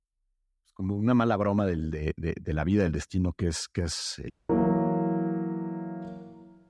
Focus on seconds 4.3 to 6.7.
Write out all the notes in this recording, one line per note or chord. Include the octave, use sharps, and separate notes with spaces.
E3 F#3 A#3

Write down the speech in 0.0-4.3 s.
como una mala broma de, la vida, del destino, que es,